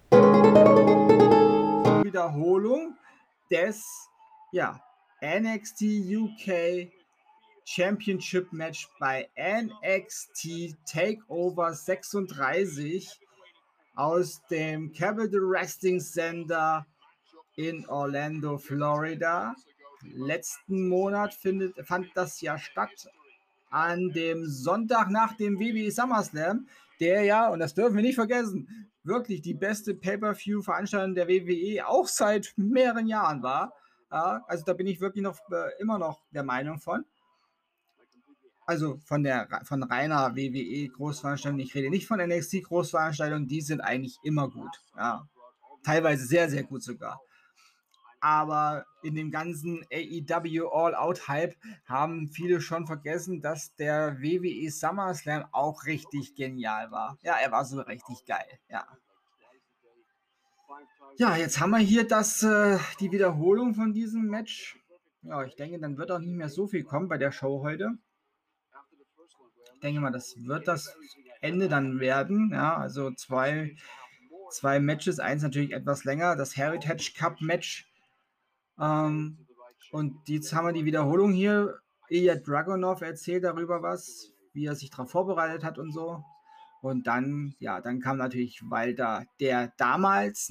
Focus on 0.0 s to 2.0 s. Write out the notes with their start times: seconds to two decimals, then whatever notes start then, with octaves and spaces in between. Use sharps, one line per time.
0.12 D#3 G#3 C#4 B4
0.23 B4
0.34 G#4
0.44 A4
0.55 D#5
0.66 C#5
0.76 A4
0.87 G#4
1.09 A4
1.20 G#4
1.31 A4
1.85 D#3 G#3 D#4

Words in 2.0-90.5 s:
Wiederholung des ja, NXT UK Championship Match bei NXT Takeover 36 aus dem Capital Wrestling Center in Orlando, Florida letzten Monat findet, fand das ja statt an dem Sonntag nach dem WWE SummerSlam, der ja, und das dürfen wir nicht vergessen, wirklich die beste Pay-Per-View-Veranstaltung der WWE auch seit mehreren Jahren war. Also da bin ich wirklich noch äh, immer noch der Meinung von. Also von der von reiner WWE Großveranstaltung. Ich rede nicht von NXT Großveranstaltungen, die sind eigentlich immer gut. Ja. Teilweise sehr, sehr gut sogar aber in dem ganzen AEW All-Out-Hype haben viele schon vergessen, dass der WWE SummerSlam auch richtig genial war. Ja, er war so richtig geil, ja. Ja, jetzt haben wir hier das, äh, die Wiederholung von diesem Match. Ja, ich denke, dann wird auch nicht mehr so viel kommen bei der Show heute. Ich denke mal, das wird das Ende dann werden. Ja, also zwei, zwei Matches, eins natürlich etwas länger. Das Heritage Cup Match ähm, und jetzt haben wir die Wiederholung hier Ilya Dragunov erzählt darüber was, wie er sich darauf vorbereitet hat und so. Und dann, ja, dann kam natürlich Walter, der damals